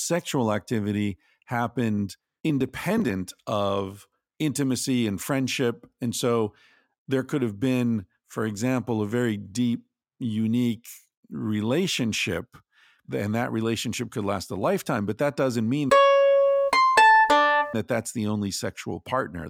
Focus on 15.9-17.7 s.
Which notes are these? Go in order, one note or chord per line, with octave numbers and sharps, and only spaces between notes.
C#5
C6
A5
D4